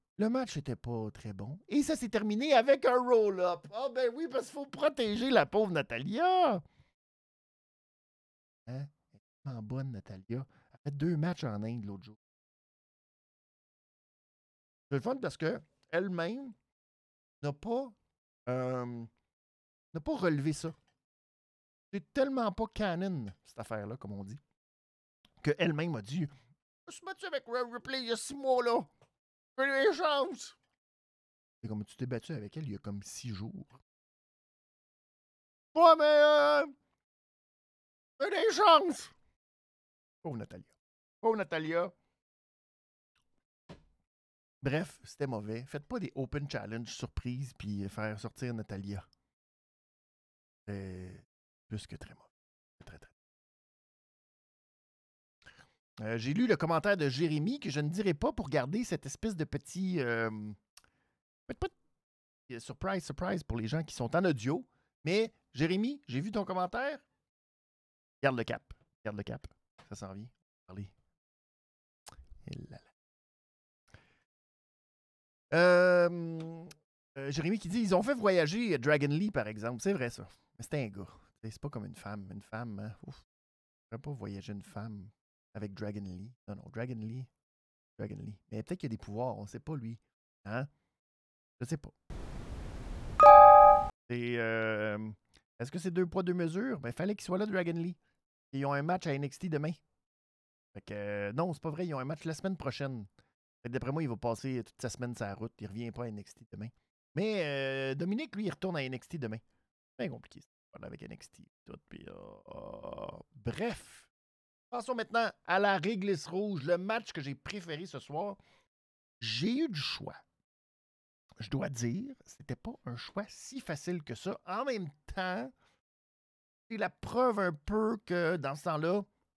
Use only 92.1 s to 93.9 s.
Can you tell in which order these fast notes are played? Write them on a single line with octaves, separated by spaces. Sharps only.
D#6 D5 G#5 G5